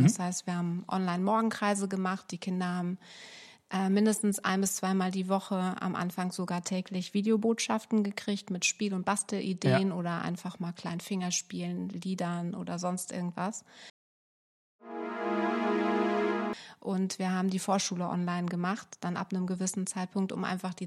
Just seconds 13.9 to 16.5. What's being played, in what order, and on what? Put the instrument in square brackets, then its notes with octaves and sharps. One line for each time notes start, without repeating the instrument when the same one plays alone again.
[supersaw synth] G#3 A#3 E4 F4 G#4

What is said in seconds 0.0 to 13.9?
Mhm. Das heißt, wir haben Online-Morgenkreise gemacht. Die Kinder haben äh, mindestens ein bis zweimal die Woche, am Anfang sogar täglich Videobotschaften gekriegt mit Spiel- und Bastelideen ja. oder einfach mal klein Fingerspielen, Liedern oder sonst irgendwas.